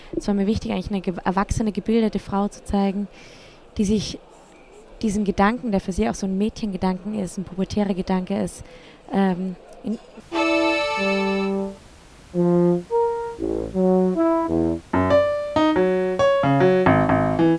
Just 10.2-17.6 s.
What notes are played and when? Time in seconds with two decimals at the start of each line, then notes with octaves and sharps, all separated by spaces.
10.33 E4 A4 D5 E6
10.99 G3
12.35 F3
12.91 A#4
13.37 A1
13.75 F#3
14.16 E4
14.49 E2
14.93 F#2
15.10 D5
15.56 D#4
15.76 F#3
16.19 C#5
16.43 C#3
16.60 F#3
16.86 G#1
17.09 G#1
17.39 E3